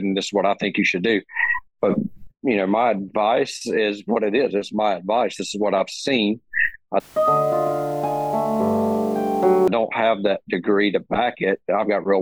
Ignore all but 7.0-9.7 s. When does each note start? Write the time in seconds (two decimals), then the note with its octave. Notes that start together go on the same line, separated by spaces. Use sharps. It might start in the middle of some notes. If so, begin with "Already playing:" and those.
7.16 D#5
7.28 D3
7.52 F4
7.66 F5
8.03 G#5
8.33 A3
8.60 G2
9.15 G5
9.42 F#3